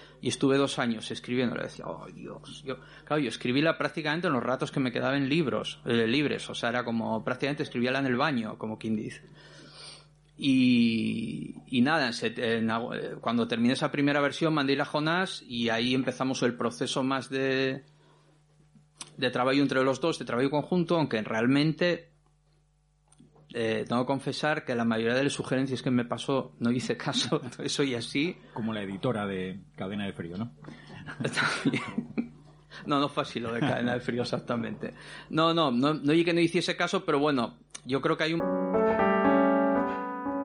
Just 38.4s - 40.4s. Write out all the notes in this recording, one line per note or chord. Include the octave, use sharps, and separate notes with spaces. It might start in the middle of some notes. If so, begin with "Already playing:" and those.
Already playing: F#3 G3 B3 C#4 F#4 G4 B4 C#5
A3 A4
A4
G3 G4
C#4
B3
C#4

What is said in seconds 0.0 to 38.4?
y estuve dos años escribiendo. Le decía, oh Dios, yo, claro, yo escribíla prácticamente en los ratos que me quedaban libros, eh, libres, o sea, era como prácticamente escribíala en el baño, como quien dice. Y, y nada, cuando terminé esa primera versión mandé a Jonás y ahí empezamos el proceso más de, de trabajo entre los dos, de trabajo conjunto, aunque realmente eh, tengo que confesar que la mayoría de las sugerencias que me pasó no hice caso, soy así. Como la editora de Cadena de Frío, ¿no? no, no fue así lo de Cadena de Frío exactamente. No, no, no, no que no hiciese caso, pero bueno, yo creo que hay un